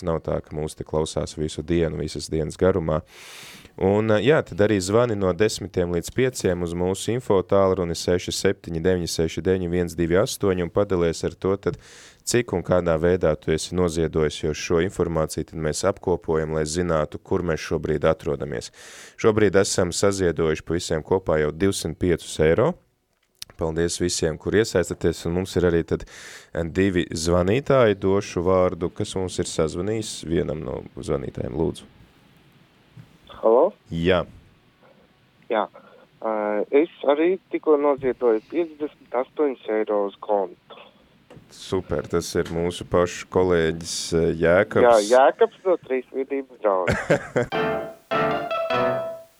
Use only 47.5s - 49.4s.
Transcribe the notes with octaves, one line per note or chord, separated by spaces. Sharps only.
E2 D3 F3 A3 C4 G5
E2 D3 F3 A3 C4 E5
F5
E5
C2 B2 B3 E5